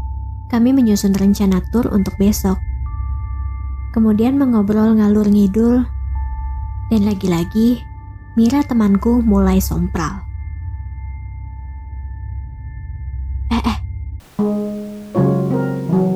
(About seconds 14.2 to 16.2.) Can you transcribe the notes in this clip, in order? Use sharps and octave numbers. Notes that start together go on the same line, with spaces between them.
G#3
C#3 F#3 G#3 F4 C#5
C4 A#4
E3 F#3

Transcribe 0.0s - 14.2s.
kami menyusun rencana tur untuk besok. Kemudian mengobrol ngalur ngidul, dan lagi-lagi Mira temanku mulai sompral. Eh, eh,